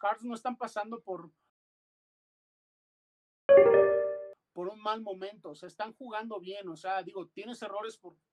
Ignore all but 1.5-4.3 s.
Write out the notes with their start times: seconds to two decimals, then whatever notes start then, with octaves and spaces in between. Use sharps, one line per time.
3.49 C#5
3.57 G4
3.66 A#4
3.74 D5